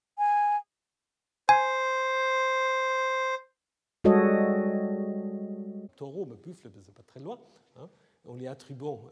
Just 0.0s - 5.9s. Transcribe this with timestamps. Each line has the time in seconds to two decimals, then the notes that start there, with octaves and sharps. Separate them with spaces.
0.18 G#5
1.49 C5 G#5
4.04 G3 G#3 F#4 A4 C#5 D#5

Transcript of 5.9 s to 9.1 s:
taureau, mais buffle, c'est pas très loin, hein, on lui attribuant